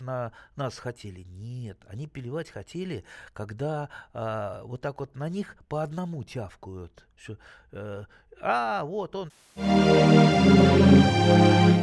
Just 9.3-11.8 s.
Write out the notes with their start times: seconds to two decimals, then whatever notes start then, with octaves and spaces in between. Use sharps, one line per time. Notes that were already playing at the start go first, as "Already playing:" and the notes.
9.55 D#2 D#3 G3 F5
10.26 F2 C#3 G3
10.62 G5
10.98 G#2 F3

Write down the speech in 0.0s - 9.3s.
на нас хотели? Нет, они пилевать хотели, когда а, вот так вот на них по одному тявкают. Что, э, а, вот он